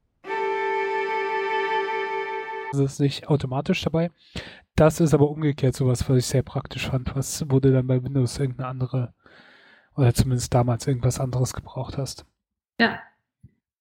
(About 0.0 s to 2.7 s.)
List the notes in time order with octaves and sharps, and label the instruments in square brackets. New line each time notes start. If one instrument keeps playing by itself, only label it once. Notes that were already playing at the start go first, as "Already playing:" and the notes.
[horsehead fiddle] G4 A4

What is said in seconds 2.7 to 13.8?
es nicht automatisch dabei? Das ist aber umgekehrt sowas, was ich sehr praktisch fand, was du dann bei Windows irgendeine andere oder zumindest damals irgendwas anderes gebraucht hast. Ja.